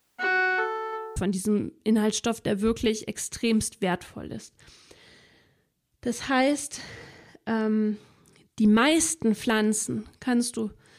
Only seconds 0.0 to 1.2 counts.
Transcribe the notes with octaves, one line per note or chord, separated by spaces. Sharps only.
F#4
A4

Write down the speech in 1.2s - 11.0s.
von diesem Inhaltsstoff, der wirklich extremst wertvoll ist. Das heißt, ähm, die meisten Pflanzen kannst du